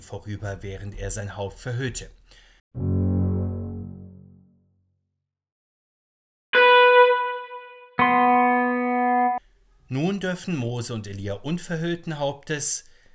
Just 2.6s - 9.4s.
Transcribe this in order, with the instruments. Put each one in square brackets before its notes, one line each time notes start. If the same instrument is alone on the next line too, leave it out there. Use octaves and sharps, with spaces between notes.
[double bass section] F#1
[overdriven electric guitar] B4
[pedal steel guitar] B3 C6